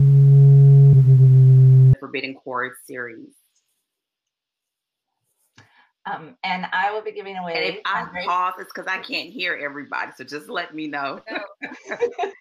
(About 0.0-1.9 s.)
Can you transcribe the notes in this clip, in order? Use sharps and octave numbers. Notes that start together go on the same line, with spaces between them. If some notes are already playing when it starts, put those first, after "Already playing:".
Already playing: C#3
C3